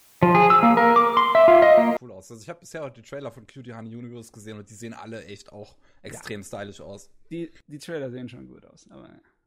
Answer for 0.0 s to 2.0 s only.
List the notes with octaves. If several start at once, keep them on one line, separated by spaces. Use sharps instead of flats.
F3
G#4
E6
A#3
A#4
D6
C6
E5
F4
D#5
A#3